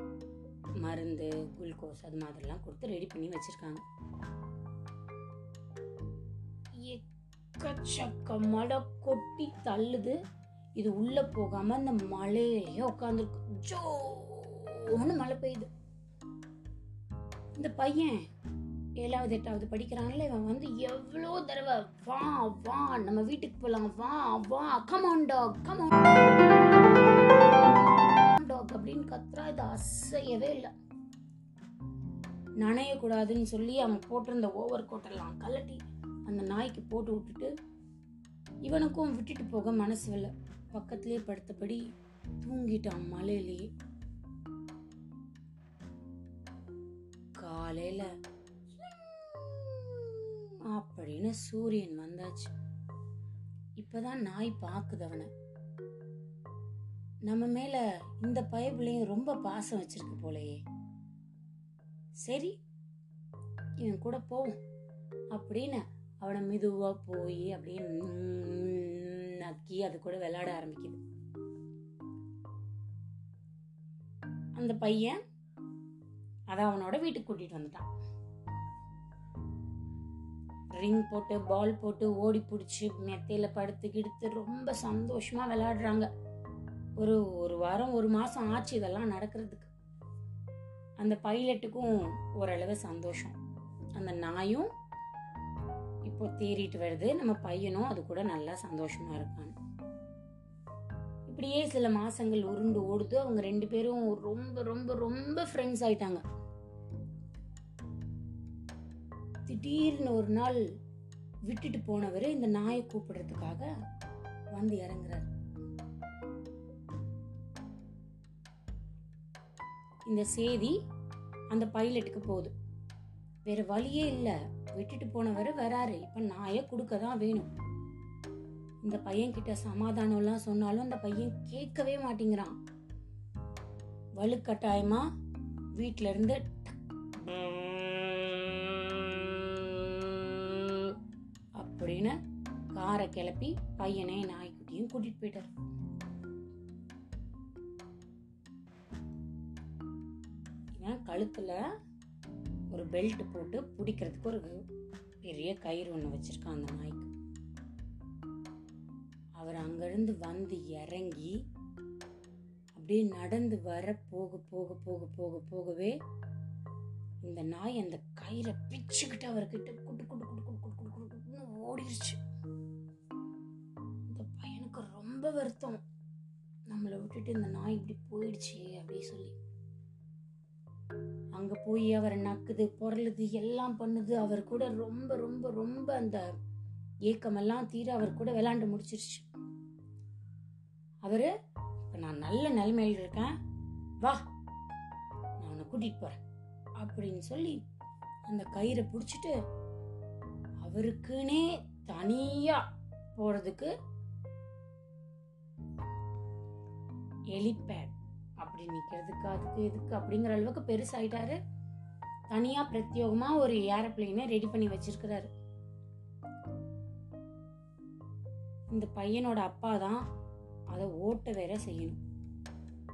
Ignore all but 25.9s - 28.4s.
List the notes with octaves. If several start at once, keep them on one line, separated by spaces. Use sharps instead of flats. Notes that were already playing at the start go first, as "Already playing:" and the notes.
Already playing: A2 E3 G3 B5
F5
B4
B4
F4
G4
F4
A2 E3 G3 G4
A4
B4
A4
B4
C5
A5
G5
B2 G3 A5
B5
C6
A5
A5
G5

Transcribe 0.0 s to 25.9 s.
மருந்து குளுக்கோஸ் அது மாதிரிலாம் கொடுத்து ரெடி பண்ணி வச்சுருக்காங்க. எக்கச்சக்க மழை கொட்டி தள்ளுது. இது உள்ள போகாம அந்த மழையிலேயே உட்காந்துருக்கு ஜோன்னு மழை பெய்யுது. இந்த பையன் ஏழாவது எட்டாவது படிக்கிறான்ல. இவன் வந்து எவ்வளோ தடவை வா வா நம்ம வீட்டுக்கு போகலாம் வா வா கமான் டாக்